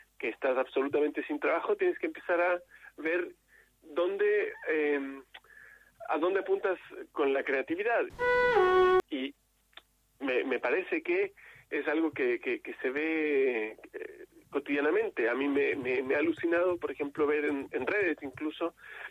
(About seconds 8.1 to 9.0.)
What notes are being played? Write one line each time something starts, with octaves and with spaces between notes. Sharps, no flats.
B4
F#4